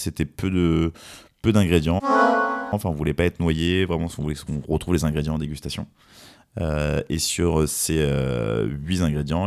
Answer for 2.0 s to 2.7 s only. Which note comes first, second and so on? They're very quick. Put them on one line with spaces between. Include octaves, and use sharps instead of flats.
C#4 C4 A3 B4 A#3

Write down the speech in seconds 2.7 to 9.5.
Enfin, on voulait pas être noyé. Vraiment, on voulait qu'on retrouve les ingrédients en dégustation. Euh, et sur ces euh, 8 ingrédients,